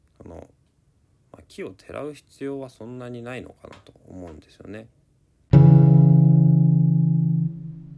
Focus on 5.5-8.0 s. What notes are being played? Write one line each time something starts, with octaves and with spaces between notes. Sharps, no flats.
C#3 E3